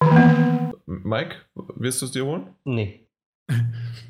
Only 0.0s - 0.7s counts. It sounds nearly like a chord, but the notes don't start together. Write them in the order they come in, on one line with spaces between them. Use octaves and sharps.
D#3 E3 A#3 B3